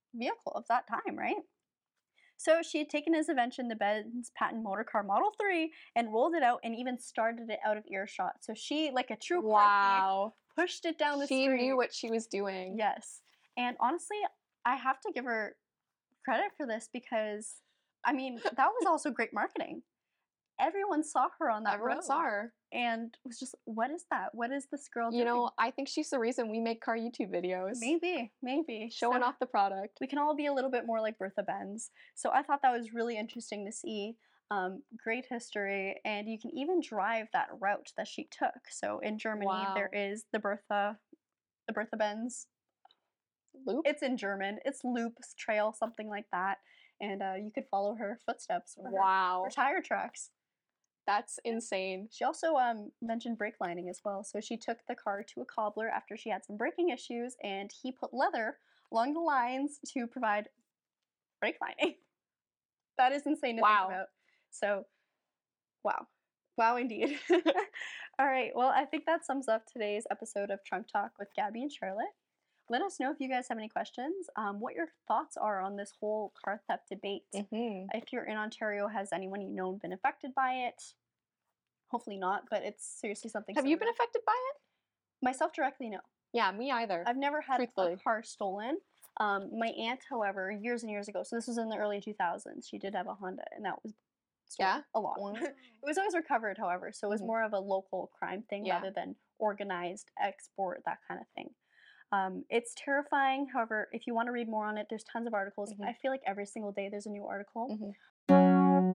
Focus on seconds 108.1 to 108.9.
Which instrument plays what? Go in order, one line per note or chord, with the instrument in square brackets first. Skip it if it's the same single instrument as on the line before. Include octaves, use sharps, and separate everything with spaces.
[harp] F#3 [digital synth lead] C#4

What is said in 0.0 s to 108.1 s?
vehicle of that time, right? So she had taken his invention, the Benz patent motor car Model 3, and rolled it out and even started it out of earshot. So she, like a true Wow. thief, pushed it down the She street. She knew what she was doing. Yes. And honestly, I have to give her credit for this because, I mean, that was also great marketing. Everyone saw her on that Everyone road saw her. and was just, what is that? What is this girl doing You know, I think she's the reason we make car YouTube videos. maybe, maybe. Showing So- off the product. we can all be a little bit more like Bertha Benz. So I thought that was really interesting to see. Um, great history, and you can even drive that route that she took. So in Germany, there Wow. is the Bertha, the Bertha Benz. Loop. It's in German. It's Loops Trail, something like that, and uh, you could follow her footsteps or her, Wow. her tire tracks. That's insane. She also um, mentioned brake lining as well. So she took the car to a cobbler after she had some braking issues, and he put leather along the lines to provide brake lining. that is insane to Wow. think about. So, wow. Wow, indeed. All right. Well, I think that sums up today's episode of Trunk Talk with Gabi and Charlotte. Let us know if you guys have any questions, um, what your thoughts are on this whole car theft debate Mhm. if you're in Ontario, has anyone you know been affected by it? Hopefully not, but it's seriously something. Have you been affected by it? myself directly? No, Yeah, me either. I've never had a car stolen. Um, my aunt, however, years and years ago, so this was in the early 2000s, she did have a Honda, and that was stolen Yeah? a lot. it was always recovered, however, so it was Mhm. more of a local crime thing Yeah. rather than organized export, that kind of thing. Um, it's terrifying. However, if you want to read more on it, there's tons of articles. Mhm. I feel like every single day there's a new article. Mhm.